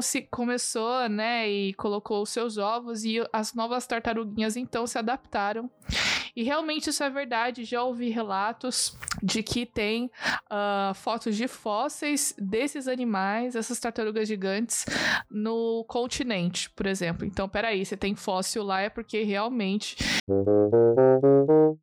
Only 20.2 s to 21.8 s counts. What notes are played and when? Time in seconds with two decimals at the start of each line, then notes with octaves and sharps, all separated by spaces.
20.29 G2
20.46 G#2
20.72 A#2
20.97 C3
21.23 C#3
21.48 D#3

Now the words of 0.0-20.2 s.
começou, né, e colocou os seus ovos e as novas tartaruguinhas então se adaptaram e realmente isso é verdade. Já ouvi relatos de que tem uh, fotos de fósseis desses animais, essas tartarugas gigantes, no continente, por exemplo. Então, peraí, você tem fóssil lá é porque realmente